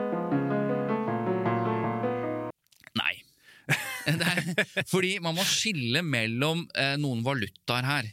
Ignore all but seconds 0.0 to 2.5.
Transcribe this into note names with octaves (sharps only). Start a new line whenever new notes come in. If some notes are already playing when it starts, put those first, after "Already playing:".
Already playing: G#3 B3
F3
C#3
G#3
B3
A3
A#2
F#3
A#2
A3
A#2
B3
D#4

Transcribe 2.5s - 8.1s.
Nei. er, fordi man må skille mellom eh, noen valutaer her.